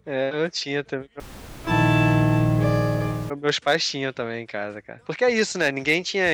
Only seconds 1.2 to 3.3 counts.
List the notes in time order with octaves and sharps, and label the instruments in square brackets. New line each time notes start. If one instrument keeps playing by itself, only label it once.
[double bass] A#1 D#3 [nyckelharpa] E4 A5
[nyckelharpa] G#4 D5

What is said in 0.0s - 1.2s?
É, eu tinha também.